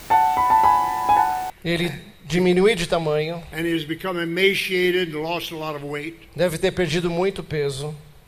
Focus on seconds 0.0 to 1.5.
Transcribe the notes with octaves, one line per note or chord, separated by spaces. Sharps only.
F#5 A5
B5
A5
G#5 B5
G#5
F#5 A5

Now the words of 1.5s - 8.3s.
ele diminuiu de tamanho, and he has become emaciated and lost a lot of weight. deve ter perdido muito peso.